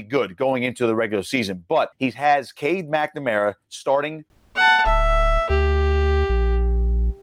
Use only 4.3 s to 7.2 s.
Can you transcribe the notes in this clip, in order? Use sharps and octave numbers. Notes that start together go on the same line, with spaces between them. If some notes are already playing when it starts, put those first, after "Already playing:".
F#5 A5
D1 E5
D2 G4
A#1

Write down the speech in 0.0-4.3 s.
good going into the regular season, but he has Cade McNamara starting